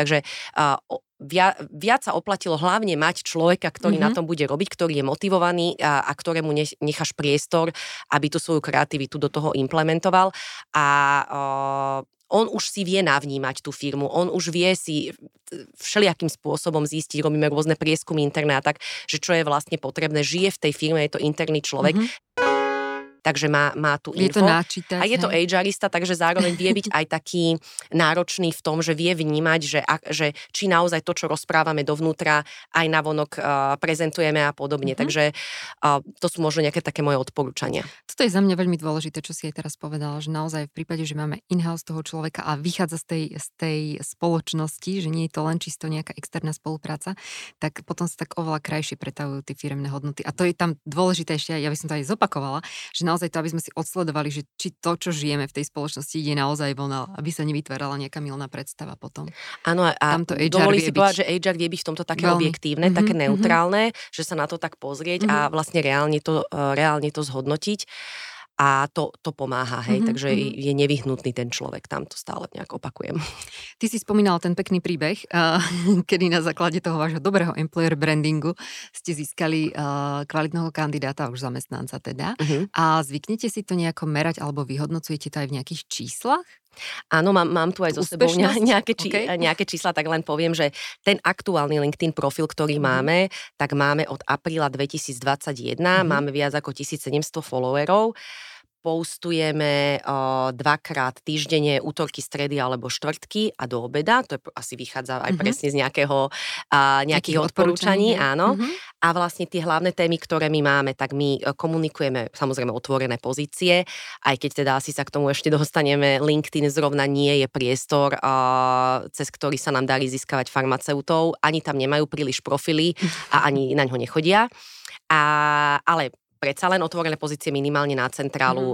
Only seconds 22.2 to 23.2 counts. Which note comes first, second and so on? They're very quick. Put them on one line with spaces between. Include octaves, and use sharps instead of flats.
B4 C#4 G#4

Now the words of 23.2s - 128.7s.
takže má, má tu info. Je to náčítať, a je to HRista, takže zároveň vie byť aj taký náročný v tom, že vie vnímať, že, že či naozaj to, čo rozprávame dovnútra, aj navonok uh, prezentujeme a podobne. Mm-hmm. Takže uh, to sú možno nejaké také moje odporúčania. Toto je za mňa veľmi dôležité, čo si aj teraz povedala, že naozaj v prípade, že máme in-house toho človeka a vychádza z tej, z tej spoločnosti, že nie je to len čisto nejaká externá spolupráca, tak potom sa tak oveľa krajšie pretavujú tie firemné hodnoty. A to je tam dôležité ešte, ja by som to aj zopakovala, že naozaj to, aby sme si odsledovali, že či to, čo žijeme v tej spoločnosti, ide naozaj von, aby sa nevytvárala nejaká milná predstava potom. Áno, a HR dovolí si byť... povedať, že HR vie byť v tomto také veľmi. objektívne, mm-hmm, také mhm. neutrálne, mm-hmm. že sa na to tak pozrieť mm-hmm. a vlastne reálne to, uh, reálne to zhodnotiť a to, to pomáha, hej, mm-hmm. takže mhm. je nevyhnutný ten človek, tam to stále nejak opakujem. Ty si spomínala ten pekný príbeh, uh, kedy na základe toho vášho dobrého employer brandingu ste získali uh, kvalitného kandidáta, už zamestnanca teda. Mm-hmm. A zvyknete si to nejako merať alebo vyhodnocujete to aj v nejakých číslach? Áno, mám, mám tu aj zo sebou nejaké, či, okay. nejaké čísla, tak len poviem, že ten aktuálny LinkedIn profil, ktorý mm. máme, tak máme od apríla 2021, mm. máme viac ako 1700 followerov postujeme uh, dvakrát týždenne, útorky, stredy alebo štvrtky a do obeda. To je, asi vychádza aj mm-hmm. presne z nejakého, uh, nejakých odporúčaní. Áno. Mm-hmm. A vlastne tie hlavné témy, ktoré my máme, tak my komunikujeme samozrejme otvorené pozície, aj keď teda asi sa k tomu ešte dostaneme. LinkedIn zrovna nie je priestor, uh, cez ktorý sa nám darí získavať farmaceutov. Ani tam nemajú príliš profily a ani na ňo nechodia. A, ale predsa len otvorené pozície minimálne na centrálu.